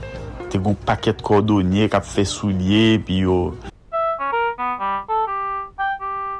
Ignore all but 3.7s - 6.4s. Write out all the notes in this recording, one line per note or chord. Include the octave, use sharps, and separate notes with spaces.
E5
C#4
A#4
B3
G3
A4
G4
G5
G4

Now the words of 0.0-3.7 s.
Te kon paket kordonye kap fe soulye, pi yo,